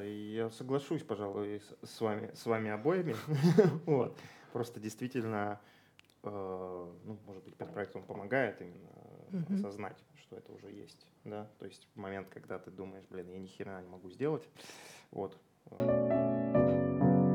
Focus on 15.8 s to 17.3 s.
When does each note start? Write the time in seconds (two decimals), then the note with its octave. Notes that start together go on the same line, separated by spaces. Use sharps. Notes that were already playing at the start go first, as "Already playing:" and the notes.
Already playing: B2 A3 C#4 C#5
15.88 D5
16.10 B2 A3 C#4 E5
16.55 F#2 C#3 F#3 B3 D5
17.00 F#2 C#3 F#3 B3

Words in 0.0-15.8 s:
я соглашусь, пожалуй, с вами, с вами обоими. вот. Просто действительно, э, ну, может быть, подпроект он помогает именно mm-hmm. осознать, что это уже есть. Да? То есть в момент, когда ты думаешь, блин, я ни хера не могу сделать, вот,